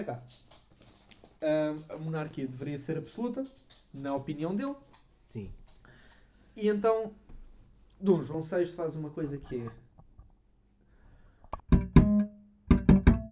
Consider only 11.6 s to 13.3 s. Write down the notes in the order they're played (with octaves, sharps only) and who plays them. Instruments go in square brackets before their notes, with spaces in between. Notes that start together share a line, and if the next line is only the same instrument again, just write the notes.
[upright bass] G3
G#3
G3
G3
A3